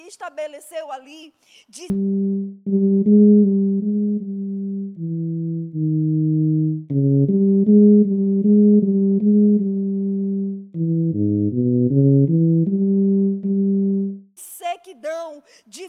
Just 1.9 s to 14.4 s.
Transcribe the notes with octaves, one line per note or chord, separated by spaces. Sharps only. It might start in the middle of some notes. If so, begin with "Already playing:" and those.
Already playing: G3
G3
G#3
G3
G#3
G3
E3
D#3
C#3
G3
G#3
G3
G#3
G3
G#3
G3
E3
G#2
B2
C#3
E3
G3
G3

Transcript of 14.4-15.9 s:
sequidão, de